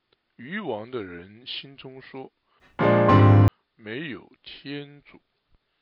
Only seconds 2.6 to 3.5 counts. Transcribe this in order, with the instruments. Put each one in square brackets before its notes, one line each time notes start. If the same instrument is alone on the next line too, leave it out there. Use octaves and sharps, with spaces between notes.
[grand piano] A#2 F3 G#3 D4
[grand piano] D#2 D3 G3 C4 F4 [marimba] G#2
[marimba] G#2